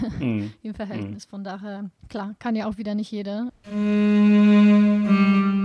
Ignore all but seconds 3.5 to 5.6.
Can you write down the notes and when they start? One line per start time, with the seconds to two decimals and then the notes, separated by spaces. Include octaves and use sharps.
3.69 G#3
5.06 G3